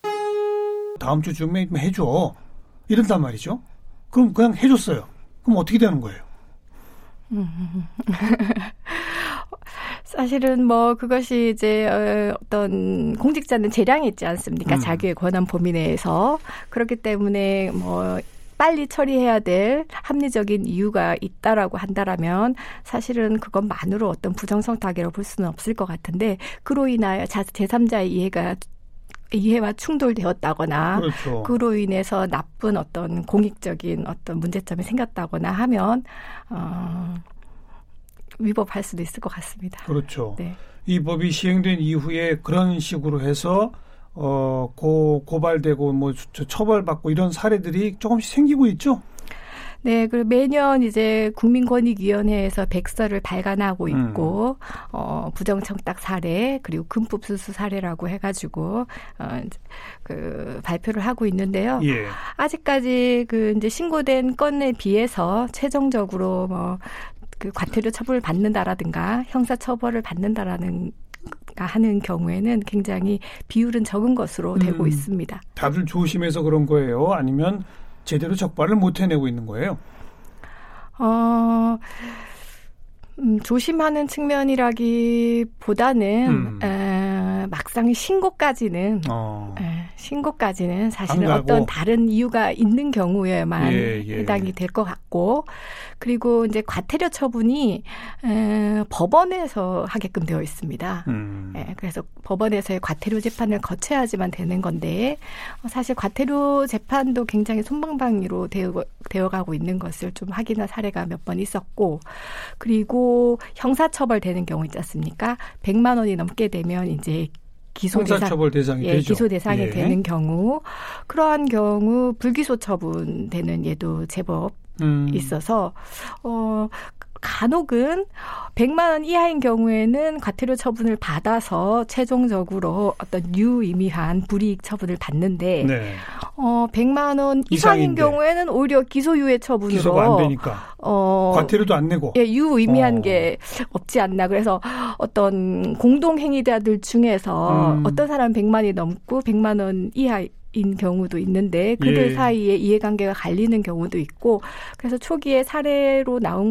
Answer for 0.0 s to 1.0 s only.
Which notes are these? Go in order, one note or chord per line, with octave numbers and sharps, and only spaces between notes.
G#4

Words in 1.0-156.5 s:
다음 주쯤에 해줘 이런단 말이죠. 그럼 그냥 해줬어요. 그럼 어떻게 되는 거예요? 사실은 뭐 그것이 이제 어, 어떤 공직자는 재량이 있지 않습니까? 음. 자기의 권한 범위 내에서 그렇기 때문에 뭐 빨리 처리해야 될 합리적인 이유가 있다라고 한다라면 사실은 그것만으로 어떤 부정성탁이라고 볼 수는 없을 것 같은데 그로 인하여 제3자의 이해가 이해와 충돌되었다거나 그렇죠. 그로 인해서 나쁜 어떤 공익적인 어떤 문제점이 생겼다거나 하면 어, 위법할 수도 있을 것 같습니다. 그렇죠. 네. 이 법이 시행된 이후에 그런 식으로 해서 어, 고, 고발되고 뭐 처벌받고 이런 사례들이 조금씩 생기고 있죠. 네, 그리고 매년 이제 국민권익위원회에서 백서를 발간하고 음. 있고, 음. 어, 부정청탁 사례, 그리고 금품수수 사례라고 해가지고, 어, 그, 발표를 하고 있는데요. 예. 아직까지 그 이제 신고된 건에 비해서 최종적으로 뭐, 그 과태료 처벌을 받는다라든가 형사 처벌을 받는다라는 하는 경우에는 굉장히 비율은 적은 것으로 되고 음, 있습니다. 다들 조심해서 그런 거예요? 아니면 제대로 적발을 못 해내고 있는 거예요? 어, 음, 조심하는 측면이라기보다는 음. 에, 막상 신고까지는 어. 에, 신고까지는 사실은 어떤 다른 이유가 있는 경우에만 예, 예. 해당이 될것 같고 그리고 이제 과태료 처분이 에, 법원에서 하게끔 되어 있습니다. 음. 예, 그래서 법원에서의 과태료 재판을 거쳐야지만 되는 건데 어, 사실 과태료 재판도 굉장히 손방망이로 되어, 되어가고 있는 것을 좀 확인한 사례가 몇번 있었고 그리고 형사처벌되는 경우 있지 않습니까? 100만 원이 넘게 되면 이제 기소 대상, 대상이 예. 기소 대상이 예. 되는 경우 그러한 경우 불기소 처분되는 예도 제법 음. 있어서 어 간혹은 100만 원 이하인 경우에는 과태료 처분을 받아서 최종적으로 어떤 유의미한 불이익 처분을 받는데 네. 어 100만 원 이상인 이상인데. 경우에는 오히려 기소유예 처분으로 기소가 안 되니까 어 과태료도 안 내고 예, 유의미한 어. 게 없지 않나 그래서 어떤 공동 행위자들 중에서 음. 어떤 사람은 100만이 넘고 100만 원 이하 인 경우도 있는데 그들 예. 사이에 이해관계가 갈리는 경우도 있고 그래서 초기에 사례로 나온